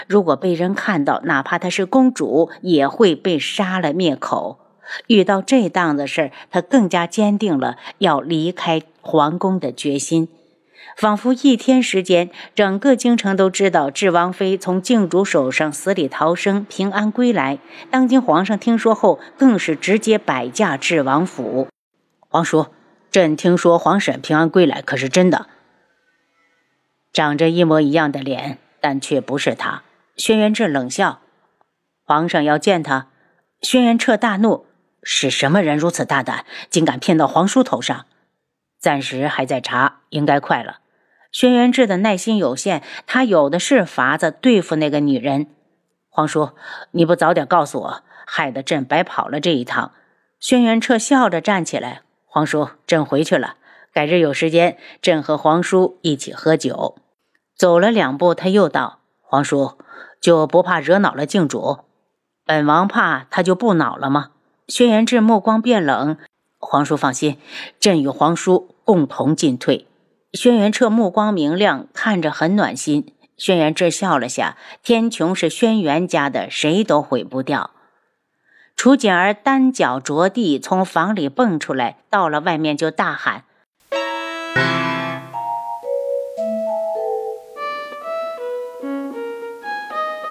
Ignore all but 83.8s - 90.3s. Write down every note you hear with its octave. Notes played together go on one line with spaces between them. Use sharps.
E4 C#5 E5 A#5
C3 E3 F3 A3 F#6 A#6
F5 G#5 A#5
B4 C#5
A3 E5
G#5 A5
A4 B4 G5
D5
E5
B4
C#4
A#4
G#5
D#5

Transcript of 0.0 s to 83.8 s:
如果被人看到，哪怕她是公主，也会被杀了灭口。遇到这档子事儿，他更加坚定了要离开皇宫的决心。仿佛一天时间，整个京城都知道智王妃从靖主手上死里逃生，平安归来。当今皇上听说后，更是直接摆驾至王府。皇叔，朕听说皇婶平安归来，可是真的？长着一模一样的脸，但却不是他。轩辕志冷笑：“皇上要见他。”轩辕彻大怒：“是什么人如此大胆，竟敢骗到皇叔头上？”暂时还在查，应该快了。轩辕志的耐心有限，他有的是法子对付那个女人。皇叔，你不早点告诉我，害得朕白跑了这一趟。轩辕彻笑着站起来：“皇叔，朕回去了。改日有时间，朕和皇叔一起喝酒。”走了两步，他又道：“皇叔，就不怕惹恼了靖主？本王怕他就不恼了吗？”轩辕志目光变冷：“皇叔放心，朕与皇叔共同进退。”轩辕彻目光明亮，看着很暖心。轩辕志笑了下，天穹是轩辕家的，谁都毁不掉。楚景儿单脚着地从房里蹦出来，到了外面就大喊